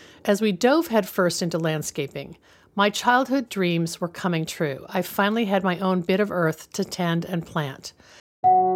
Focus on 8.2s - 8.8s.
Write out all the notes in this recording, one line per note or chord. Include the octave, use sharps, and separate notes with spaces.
F#3 F#5